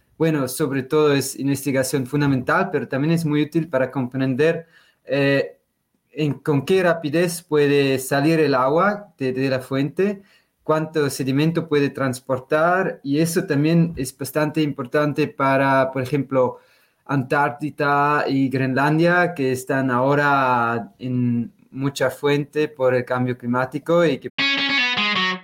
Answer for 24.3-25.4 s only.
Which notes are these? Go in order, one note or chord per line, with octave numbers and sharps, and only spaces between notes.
C#4
C#4
C#4
B3
G#3
F#3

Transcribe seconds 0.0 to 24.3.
bueno, sobre todo es investigación fundamental, pero también es muy útil para comprender eh, con qué rapidez puede salir el agua de, de la fuente cuánto sedimento puede transportar y eso también es bastante importante para, por ejemplo, Antártida y Groenlandia, que están ahora en mucha fuente por el cambio climático y que